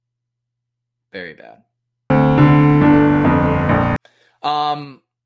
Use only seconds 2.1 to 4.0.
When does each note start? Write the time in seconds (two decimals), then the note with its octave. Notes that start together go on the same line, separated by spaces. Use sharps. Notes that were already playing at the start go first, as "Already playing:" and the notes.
Already playing: D2 C4
2.38 D3
2.81 G1 D4
3.24 F2
3.69 A#1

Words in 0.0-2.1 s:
Very bad.